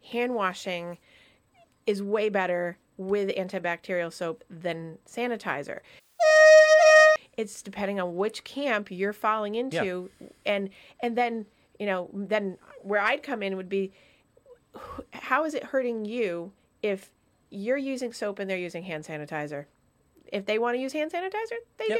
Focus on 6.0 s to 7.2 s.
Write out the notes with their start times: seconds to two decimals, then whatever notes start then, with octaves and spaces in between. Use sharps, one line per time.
6.20 F5
6.23 D#5
6.79 F5
6.83 D#5